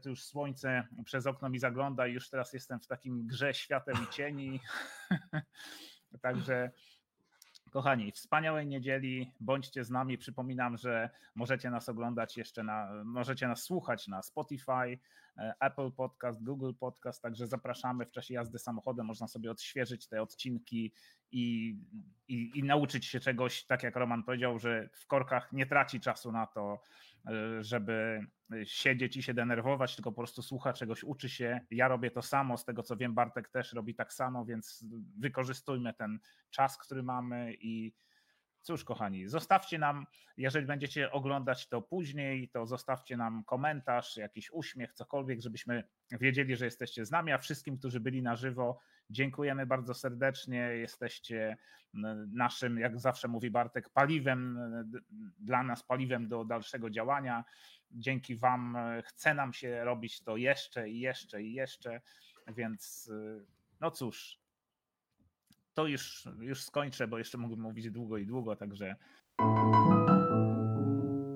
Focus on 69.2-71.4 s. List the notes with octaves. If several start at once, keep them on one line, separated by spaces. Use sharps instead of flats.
A2 B5
B5
A2
B5
E3
D#6
E3 E6
A2
A2
C#3
C#3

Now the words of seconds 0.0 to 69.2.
tu już słońce przez okno mi zagląda i już teraz jestem w takim grze świateł i cieni. Także Kochani, wspaniałej niedzieli, bądźcie z nami. Przypominam, że możecie nas oglądać jeszcze na, możecie nas słuchać na Spotify, e, Apple Podcast, Google Podcast, także zapraszamy w czasie jazdy samochodem, można sobie odświeżyć te odcinki i, i, i nauczyć się czegoś, tak jak Roman powiedział, że w korkach nie traci czasu na to, e, żeby siedzieć i się denerwować, tylko po prostu słucha czegoś, uczy się. Ja robię to samo, z tego co wiem, Bartek też robi tak samo, więc wykorzystujmy ten czas, który mamy i Cóż, kochani, zostawcie nam, jeżeli będziecie oglądać to później, to zostawcie nam komentarz, jakiś uśmiech, cokolwiek, żebyśmy wiedzieli, że jesteście z nami, a wszystkim, którzy byli na żywo, dziękujemy bardzo serdecznie. Jesteście naszym, jak zawsze mówi Bartek, paliwem dla nas, paliwem do dalszego działania. Dzięki Wam chce nam się robić to jeszcze i jeszcze i jeszcze, więc no cóż, to już, już skończę, bo jeszcze mógłbym mówić długo i długo. Także